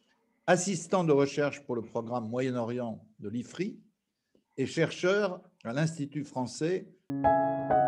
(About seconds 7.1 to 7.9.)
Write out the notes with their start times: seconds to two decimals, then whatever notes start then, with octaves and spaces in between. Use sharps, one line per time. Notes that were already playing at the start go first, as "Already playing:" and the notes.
Already playing: C#3
7.24 E5 G#5
7.70 D#5 F#5